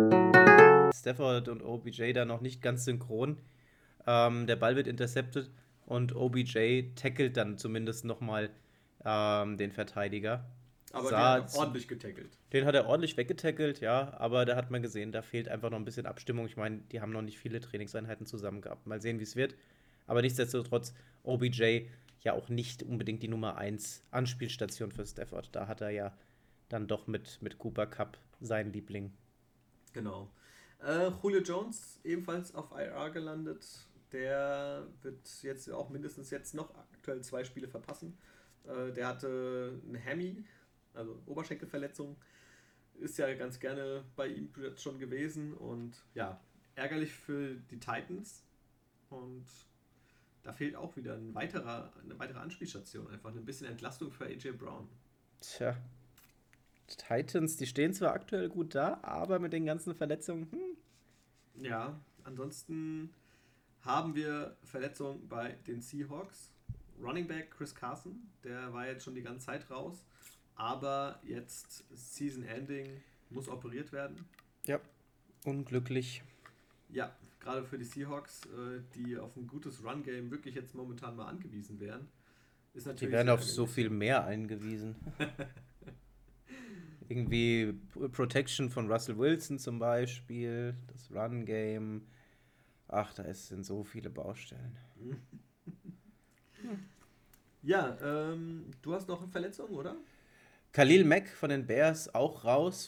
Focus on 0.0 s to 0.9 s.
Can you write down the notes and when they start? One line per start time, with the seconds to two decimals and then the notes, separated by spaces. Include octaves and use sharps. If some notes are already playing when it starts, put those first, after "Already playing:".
Already playing: A2
0.11 F#3
0.34 F#3 F#4
0.47 G#4
0.58 C#3 A4